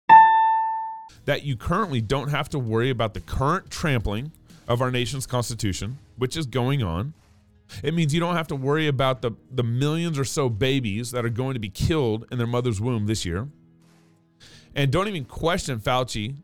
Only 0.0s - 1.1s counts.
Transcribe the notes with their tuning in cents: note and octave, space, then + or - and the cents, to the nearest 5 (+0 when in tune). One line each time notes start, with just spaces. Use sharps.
A5 +20